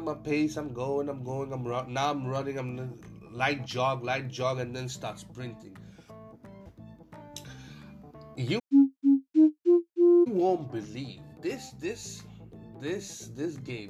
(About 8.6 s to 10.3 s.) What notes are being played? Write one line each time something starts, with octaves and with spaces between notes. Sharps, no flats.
C#4
C#4
D#4
F4
F4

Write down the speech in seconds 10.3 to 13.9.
won't believe this this this this gate